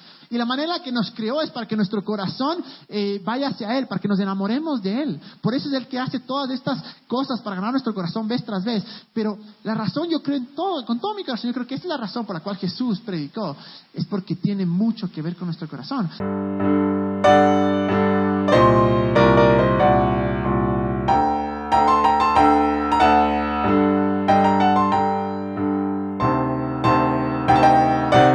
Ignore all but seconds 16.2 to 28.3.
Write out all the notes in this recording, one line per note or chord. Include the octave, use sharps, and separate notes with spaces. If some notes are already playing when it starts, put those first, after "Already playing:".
Already playing: G2 D3
G2 D3
G2 D3 D5 F#5
G2 D3
D5
C2 A#2 C5 D#5
C2 A#2 A#4 D5
A#4 D5
C5 D#5
C2 A#2 D5 F#5
C2 A#2
D2 D3 G5 A#5
D2 D3 G5 A#5
A5 C6
G5 A#5
A5 C6
D2 D3 G5 A#5
A#5
D2 D3 F#5 A5
G2 D3
G2 D3 D#5 G5
G5 A#5
F#5 A5
A5 C6
G2 D3 G5 A#5
G2 D3
D2 C3 D#3 A5 C6
D2 C3 D#3 A5 C6
D2 C3 D#3 G5
A5
D#5 G5
C3 D#3 D5 F#5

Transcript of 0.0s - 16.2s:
Y la manera que nos creó es para que nuestro corazón eh, vaya hacia Él, para que nos enamoremos de Él. Por eso es el que hace todas estas cosas para ganar nuestro corazón vez tras vez. Pero la razón, yo creo en todo, con todo mi corazón, yo creo que esa es la razón por la cual Jesús predicó. Es porque tiene mucho que ver con nuestro corazón.